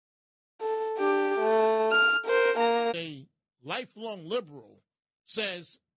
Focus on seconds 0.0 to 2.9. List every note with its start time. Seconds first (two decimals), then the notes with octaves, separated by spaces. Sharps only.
0.61 A4
0.98 D4 G4
1.39 A3
1.91 F6
2.26 A#4 C5
2.58 A#3 A#5